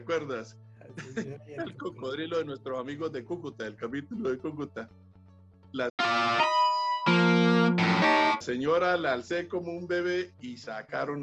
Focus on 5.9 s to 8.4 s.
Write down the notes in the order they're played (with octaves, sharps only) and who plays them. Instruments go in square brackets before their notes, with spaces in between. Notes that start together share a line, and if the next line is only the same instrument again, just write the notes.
[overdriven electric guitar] F4 D5
[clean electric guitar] D#5 [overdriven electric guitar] A#5 B5
[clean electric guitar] F3 [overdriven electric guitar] A#3
[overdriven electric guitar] F#2 A2
[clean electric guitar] D#4 G4 [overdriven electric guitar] C#5 A5